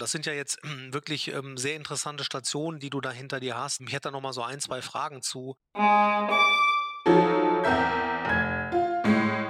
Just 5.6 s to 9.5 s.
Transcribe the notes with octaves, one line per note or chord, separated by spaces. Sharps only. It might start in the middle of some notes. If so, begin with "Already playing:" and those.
G#3
D6
F3 F#3 D#4 A4
E2 C4 A#4 E5 G6
F1 G#6
F4
A2 G#3